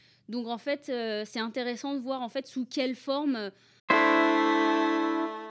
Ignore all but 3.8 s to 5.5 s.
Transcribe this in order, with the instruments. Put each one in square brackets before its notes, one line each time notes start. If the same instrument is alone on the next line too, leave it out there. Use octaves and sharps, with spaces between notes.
[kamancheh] A3 [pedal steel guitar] D4 E4 C5